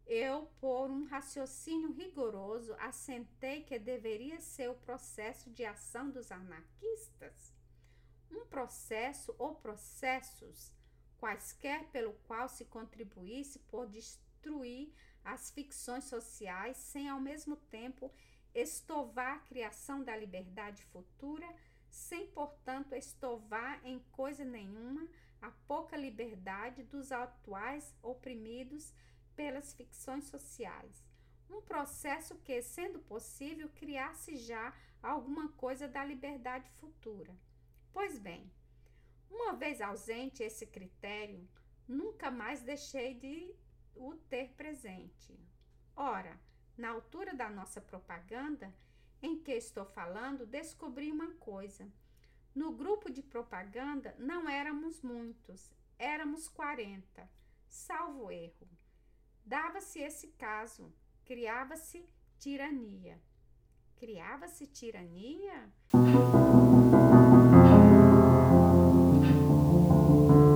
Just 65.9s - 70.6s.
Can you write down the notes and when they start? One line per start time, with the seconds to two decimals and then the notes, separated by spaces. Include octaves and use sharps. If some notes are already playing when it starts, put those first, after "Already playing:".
65.94 B2
66.14 B3
66.33 C2
66.53 B2
66.73 B2
66.93 C2
67.12 B2
67.32 B2
67.52 F2
67.72 G#3
67.91 C3
68.12 C3
68.31 C3
68.50 F2
68.71 F2
68.90 F2
69.11 D3
69.30 D3
69.49 D2
69.70 F3
69.90 D2
70.08 D3
70.29 D3